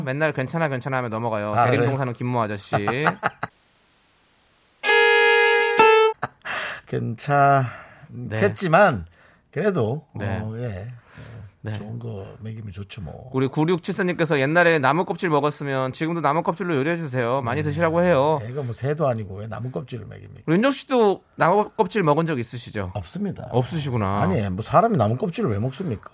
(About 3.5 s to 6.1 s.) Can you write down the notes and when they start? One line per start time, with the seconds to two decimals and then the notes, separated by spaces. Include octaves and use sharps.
4.84 G#4 A#4
5.79 A4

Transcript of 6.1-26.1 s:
괜찮겠지만 그래도 네. 어, 예. 네. 좋은 거 먹이면 좋죠 뭐. 우리 9674님께서 옛날에 나무 껍질 먹었으면 지금도 나무 껍질로 요리해 주세요. 많이 드시라고 해요. 애가 뭐 새도 아니고 왜 나무 껍질을 먹입니까? 윤정 씨도 나무 껍질 먹은 적 있으시죠? 없습니다. 없으시구나. 아니 뭐 사람이 나무 껍질을 왜 먹습니까?